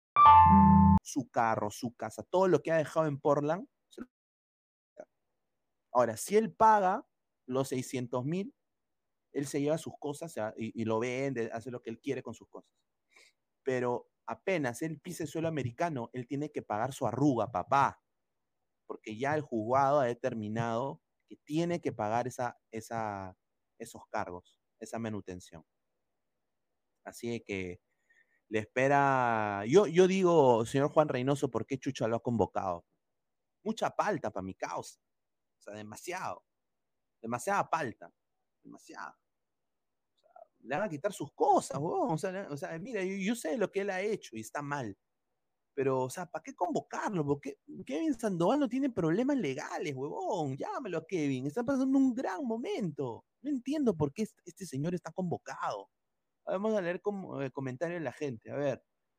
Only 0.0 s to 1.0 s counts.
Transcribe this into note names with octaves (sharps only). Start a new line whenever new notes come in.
D6
F2 A5 C6
E3 G3
F2